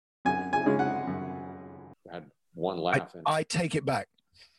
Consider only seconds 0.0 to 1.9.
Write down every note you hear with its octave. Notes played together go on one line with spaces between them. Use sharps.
F#2 G#5
G#5
C#3 G#3 C#4
F#5
F#2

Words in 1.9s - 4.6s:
had one laugh. in. I take it back.